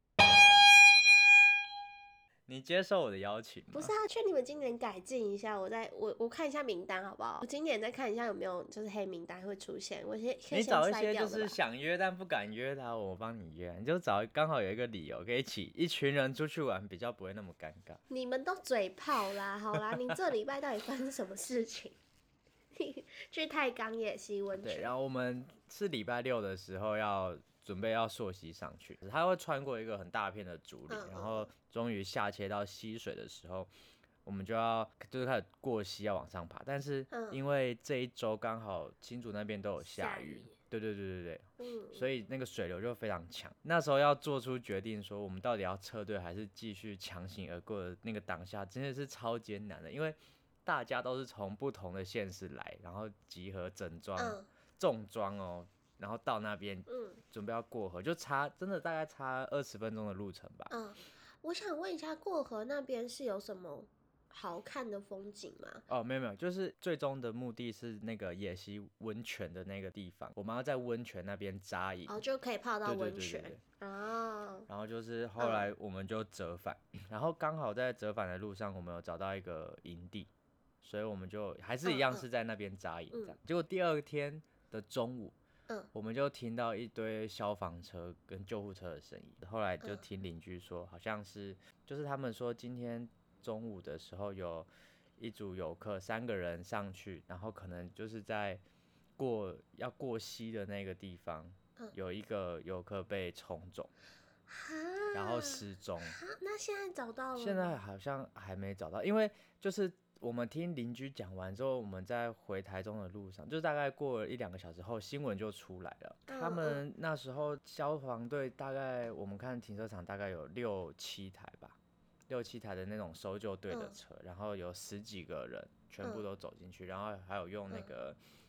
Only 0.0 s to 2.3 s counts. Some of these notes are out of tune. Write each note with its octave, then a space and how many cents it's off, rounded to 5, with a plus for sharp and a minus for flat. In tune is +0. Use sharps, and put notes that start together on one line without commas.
G#5 -35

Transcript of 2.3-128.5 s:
你接受我的邀请吗？不是啊，劝你们今年改进一下。我再我我看一下名单好不好？我今年再看一下有没有就是黑名单会出现。我先你找一些就是想约但不敢约他，我帮你约。你就找刚好有一个理由可以一起一群人出去玩，比较不会那么尴尬。你们都嘴炮啦，好啦，你这礼拜到底发生什么事情？去太钢野溪温泉。对，然后我们是礼拜六的时候要。准备要溯溪上去，它会穿过一个很大片的竹林，嗯、然后终于下切到溪水的时候，我们就要就是开始过溪要往上爬。但是因为这一周刚好青竹那边都有下雨，对对对对对，嗯、所以那个水流就非常强。那时候要做出决定，说我们到底要撤队还是继续强行而过的那个当下，真的是超艰难的，因为大家都是从不同的县市来，然后集合整装、嗯、重装哦。然后到那边，嗯，准备要过河，就差真的大概差二十分钟的路程吧。嗯，我想问一下，过河那边是有什么好看的风景吗？哦，没有没有，就是最终的目的是那个野溪温泉的那个地方，我们要在温泉那边扎营，哦，就可以泡到温泉。对对对对对。哦。然后就是后来我们就折返，嗯、 然后刚好在折返的路上，我们有找到一个营地，所以我们就还是一样是在那边扎营这样。嗯嗯、结果第二天的中午。嗯，我们就听到一堆消防车跟救护车的声音。后来就听邻居说，好像是就是他们说今天中午的时候有一组游客三个人上去，然后可能就是在过要过溪的那个地方，有一个游客被冲走，然后失踪。那现在找到了？现在好像还没找到，因为就是。我们听邻居讲完之后，我们在回台中的路上，就大概过了一两个小时后，新闻就出来了。他们那时候消防队大概我们看停车场大概有六七台吧，六七台的那种搜救队的车，然后有十几个人全部都走进去，然后还有用那个